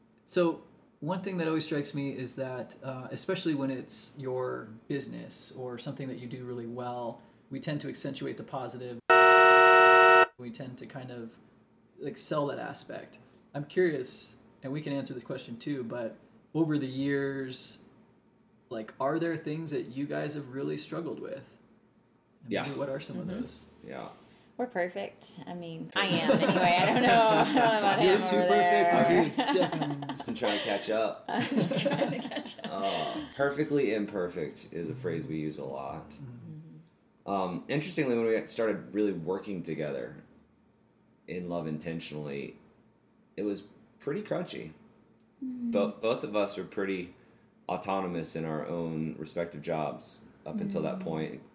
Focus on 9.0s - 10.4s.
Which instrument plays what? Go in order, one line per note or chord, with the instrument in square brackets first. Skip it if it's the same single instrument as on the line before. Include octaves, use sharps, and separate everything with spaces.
[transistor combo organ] F#4 A#4 E5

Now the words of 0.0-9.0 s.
So, one thing that always strikes me is that, uh, especially when it's your business or something that you do really well, we tend to accentuate the positive.